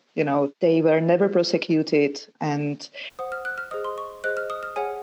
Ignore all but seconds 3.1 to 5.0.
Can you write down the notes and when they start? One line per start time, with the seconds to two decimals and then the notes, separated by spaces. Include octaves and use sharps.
3.19 C5 F#5 D#6
3.32 F6
3.45 F#6
3.58 F6
3.71 G#4 C5 D#5 D#6
3.84 C6
3.98 C#6
4.24 G#4 C5 D#5 F#6
4.37 F6
4.50 D#6
4.63 F6
4.76 G#4 C#5 F#5 G#5